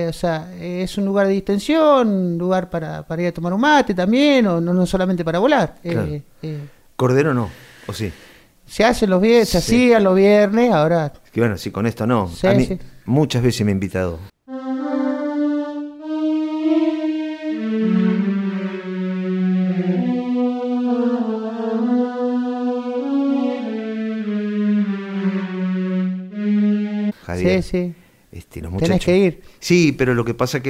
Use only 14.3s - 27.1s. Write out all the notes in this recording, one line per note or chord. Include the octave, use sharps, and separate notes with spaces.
C4
D4
D#4
E4
D#4
A3
F#3
G3
F#3
F#3
F3
B3
B3
A#3
A3
A#3
B3
C#4
B3
A3
G#3
G3
F#3
G#3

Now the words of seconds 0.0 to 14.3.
eh, o sea, es un lugar de distensión, un lugar para, para ir a tomar un mate también, o no, no solamente para volar. Claro. Eh, eh, Cordero no, o sí. Se hacen los viernes, se Sí. hacían los viernes, ahora Que bueno, sí, con esto no. Sí, a mí sí. muchas veces me ha invitado